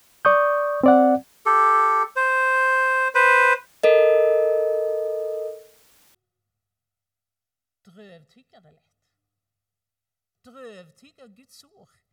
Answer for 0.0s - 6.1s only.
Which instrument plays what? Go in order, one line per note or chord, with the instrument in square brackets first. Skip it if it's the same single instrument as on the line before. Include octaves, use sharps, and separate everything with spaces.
[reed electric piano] D5 C#6 D#6 G6
C4 D5 F#5
[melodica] G4 A4
C5
B4 C5
[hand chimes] A4 A#4 D#5